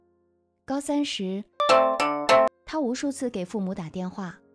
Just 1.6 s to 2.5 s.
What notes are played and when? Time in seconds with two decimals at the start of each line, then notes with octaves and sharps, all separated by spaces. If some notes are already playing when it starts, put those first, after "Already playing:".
Already playing: D5
1.69 A3 C4
2.00 D3
2.29 A3 C4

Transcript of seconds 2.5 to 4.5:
他无数次给父母打电话，